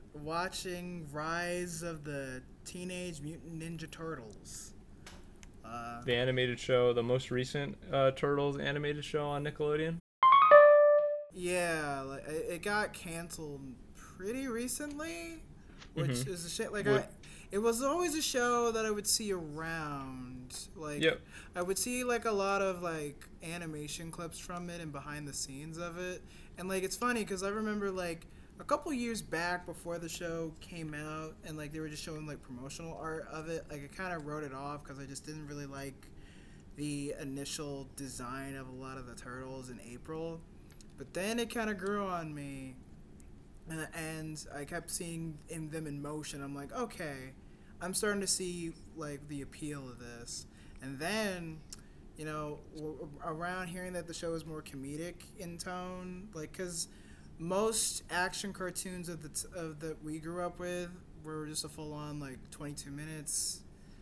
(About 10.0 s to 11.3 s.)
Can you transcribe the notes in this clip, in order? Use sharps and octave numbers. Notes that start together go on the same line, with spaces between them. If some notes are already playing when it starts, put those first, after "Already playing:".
C6
C#6
D#6
D5